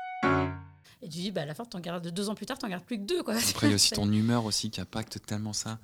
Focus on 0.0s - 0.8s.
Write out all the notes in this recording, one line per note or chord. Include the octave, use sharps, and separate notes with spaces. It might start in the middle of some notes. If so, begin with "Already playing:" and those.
Already playing: F#5
F#2 D3 F#3 C#4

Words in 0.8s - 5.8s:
Et tu dis, bah, à la fin, t'en gardes, deux ans plus tard, t'en gardes plus que deux. Quoi. après, il y a aussi ton humeur aussi qui impacte tellement ça.